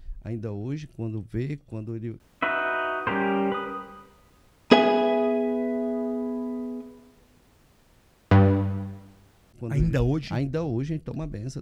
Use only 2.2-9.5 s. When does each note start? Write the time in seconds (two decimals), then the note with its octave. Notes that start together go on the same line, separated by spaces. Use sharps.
2.42 D#4 F#4 B4 E5
3.07 G3 C#4 G4 A#4 C5
3.52 B4 D#6
4.72 B3 G#4 B4 E5 G#5
8.31 G2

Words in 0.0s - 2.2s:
Ainda hoje, quando vê, quando ele...